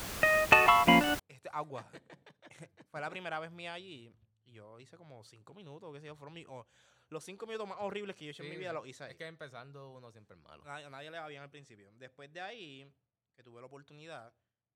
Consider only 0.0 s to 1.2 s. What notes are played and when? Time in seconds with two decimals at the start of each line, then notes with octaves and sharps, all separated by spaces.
0.23 D#5
0.52 F#4 A4 D#5 A5
0.68 F5 A5 B5 C#6 E6
0.87 F3 A#3 C#4 F5 B5
1.01 D4 F#5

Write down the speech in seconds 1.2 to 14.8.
este agua. fue la primera vez mía allí. Y yo hice como cinco minutos, qué sé yo, fueron mi- o- los cinco minutos más horribles que yo he hecho en Sí, mi vida los hice ahí. Es que empezando uno siempre es malo. Nadie, a nadie le va bien al principio. Después de ahí, que tuve la oportunidad,